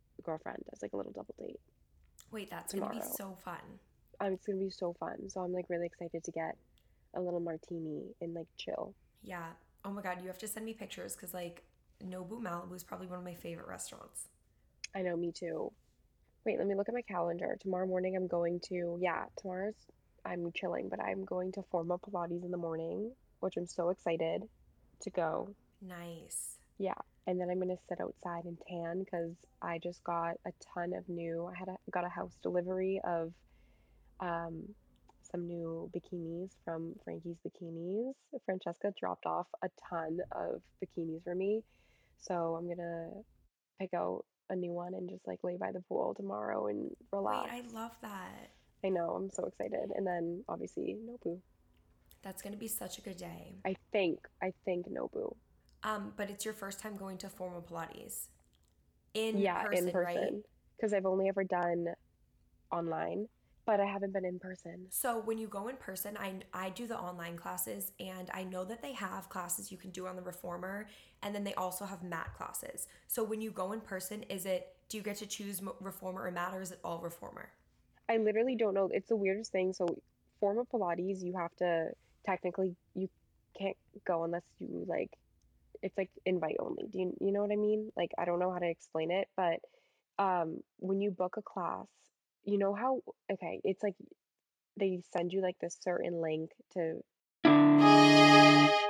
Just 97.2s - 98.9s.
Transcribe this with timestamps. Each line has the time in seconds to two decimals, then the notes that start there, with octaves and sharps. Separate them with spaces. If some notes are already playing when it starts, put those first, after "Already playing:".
97.45 D3 D4 E4
97.81 G#4 D#5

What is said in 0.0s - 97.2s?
girlfriend as like a little double date. Wait, that's gonna be so fun. Um, it's gonna be so fun. So I'm like really excited to get a little martini and like chill. Yeah. Oh my god, you have to send me pictures because like Nobu Malibu is probably one of my favorite restaurants. I know, me too. Wait, let me look at my calendar. Tomorrow morning I'm going to, yeah, tomorrow's I'm chilling, but I'm going to Forma Pilates in the morning, which I'm so excited to go. Nice. Yeah. And then I'm gonna sit outside and tan because I just got a ton of new, I had a, got a house delivery of um some new bikinis from Frankie's Bikinis. Francesca dropped off a ton of bikinis for me. So I'm gonna pick out a new one and just like lay by the pool tomorrow and relax. Wait. I love that. I know, I'm so excited. And then obviously Nobu. That's gonna be such a good day. I think, I think Nobu. Um, but it's your first time going to Forma Pilates. In Yeah, person, in right? person. Because I've only ever done online, but I haven't been in person. So when you go in person, I I do the online classes and I know that they have classes you can do on the reformer and then they also have mat classes. So when you go in person, is it do you get to choose reformer or mat or is it all reformer? I literally don't know. It's the weirdest thing. So, Forma Pilates, you have to technically you can't go unless you like. It's like invite only. Do you you know what I mean? Like I don't know how to explain it, but um, when you book a class, you know how okay, it's like they send you like this certain link to